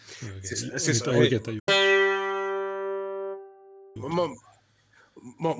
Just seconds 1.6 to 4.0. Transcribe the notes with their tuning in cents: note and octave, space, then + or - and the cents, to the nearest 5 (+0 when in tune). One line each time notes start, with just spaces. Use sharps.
G3 -10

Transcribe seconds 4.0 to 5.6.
mä, mä,